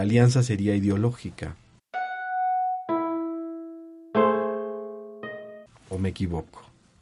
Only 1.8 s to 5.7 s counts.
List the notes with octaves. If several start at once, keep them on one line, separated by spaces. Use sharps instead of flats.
F#5
E4
A3 G#4 C5
D#5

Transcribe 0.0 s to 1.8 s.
alianza sería ideológica,